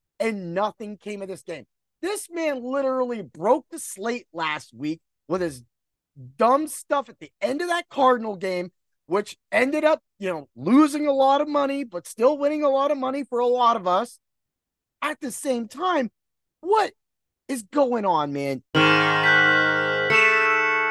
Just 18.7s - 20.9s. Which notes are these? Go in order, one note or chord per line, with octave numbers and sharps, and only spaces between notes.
G#2 D#3 F6 F#7
F#6 G6 B6
A3 C#7 E7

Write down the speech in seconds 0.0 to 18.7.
and nothing came of this game. This man literally broke the slate last week with his dumb stuff at the end of that Cardinal game, which ended up, you know, losing a lot of money, but still winning a lot of money for a lot of us. At the same time, what is going on, man?